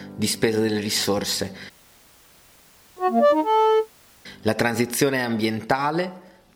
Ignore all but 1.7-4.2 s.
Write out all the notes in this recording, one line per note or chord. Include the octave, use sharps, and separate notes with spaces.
F#4
A#3
D5
D#4
A4